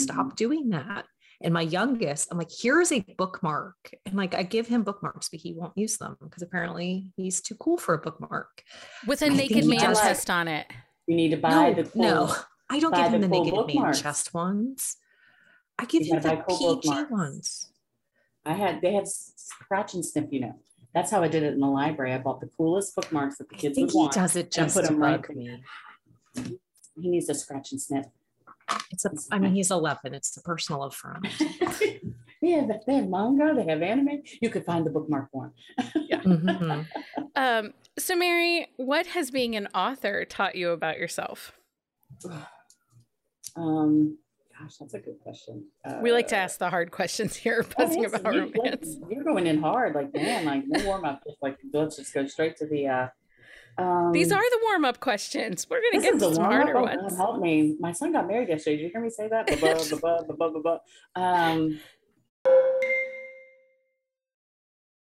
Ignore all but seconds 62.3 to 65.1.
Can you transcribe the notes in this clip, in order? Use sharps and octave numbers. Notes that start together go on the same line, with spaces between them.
C5
C7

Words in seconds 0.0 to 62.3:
stop doing that. And my youngest, I'm like, here's a bookmark. And like, I give him bookmarks, but he won't use them because apparently he's too cool for a bookmark. With a I naked man chest on it. You need to buy No, the cool, no, I don't give him the the cool naked man chest ones. I give You him the buy cool PG bookmarks. ones. I had they have scratch and sniff, you know. That's how I did it in the library. I bought the coolest bookmarks that the I kids think would he want. does it just put to 'em right bug me. He needs to scratch and sniff. It's a, I mean, he's 11. It's a personal affront. yeah, but they have manga, they have anime. You could find the bookmark one. Mhm. Um, so, Mari, what has being an author taught you about yourself? Um, gosh, that's a good question. We like to Uh, ask the hard questions here, oh, yes, about you- like, romance. you're going in hard, like man, like no warm up. Just like let's just go straight to the. uh um, These are the warm up questions. We're gonna get to the smarter warm-up. God, ones. help me. My son got married yesterday. Did you hear me say that? Um,